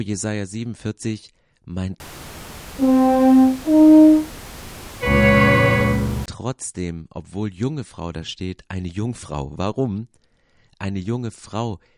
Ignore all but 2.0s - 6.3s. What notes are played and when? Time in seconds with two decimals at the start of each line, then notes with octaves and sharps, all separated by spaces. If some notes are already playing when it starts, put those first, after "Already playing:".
2.80 C4
3.66 D#4
5.03 F1 C#2 A#2 B4 C#5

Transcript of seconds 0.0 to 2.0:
Jesaja 47 meint